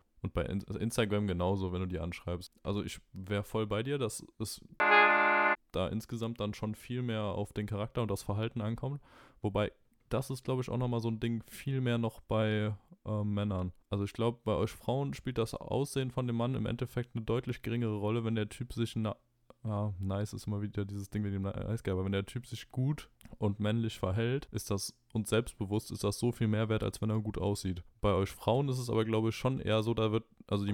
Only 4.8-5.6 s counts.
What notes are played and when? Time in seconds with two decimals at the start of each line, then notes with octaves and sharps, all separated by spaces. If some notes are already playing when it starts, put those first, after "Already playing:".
Already playing: G#3 D4 F4
4.89 G#4